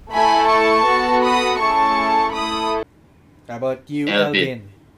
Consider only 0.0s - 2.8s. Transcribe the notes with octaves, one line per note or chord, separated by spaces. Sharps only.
A3 E4 A4 G#5 B5
A5 C#6
B3 F#4 A4
B5 D#6
A3 C#4 E4 G#4 A5 C#6
A3 E4 A4 B5 D#6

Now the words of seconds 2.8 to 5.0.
How about you, Elvin. Elvin?